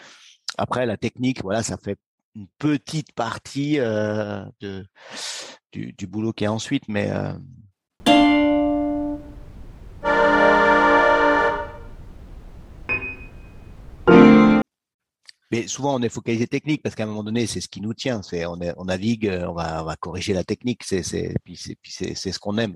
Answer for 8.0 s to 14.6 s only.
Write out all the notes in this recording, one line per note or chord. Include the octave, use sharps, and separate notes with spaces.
D4 F5 C6
F3 G#3 D4 A#4 D5
D#7
D3 F3 A3 C4 A#4 F6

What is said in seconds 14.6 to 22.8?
mais souvent, on est focalisé technique parce qu'à un moment donné, c'est ce qui nous tient. C'est on, est, on navigue, euh, on va, on va corriger la technique. C'est, c'est, puis c'est, puis c'est, c'est ce qu'on aime.